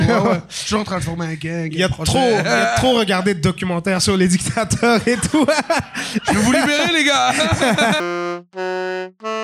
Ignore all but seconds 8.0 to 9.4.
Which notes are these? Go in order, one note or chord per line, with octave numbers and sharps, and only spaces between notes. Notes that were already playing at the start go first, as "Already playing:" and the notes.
Already playing: F3
F#3
A3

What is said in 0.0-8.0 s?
Ouais, ouais. Je suis en train de former un gang. Il a, un projet. trop, il a trop regardé de documentaires sur les dictateurs et tout. Je vais vous libérer, les gars.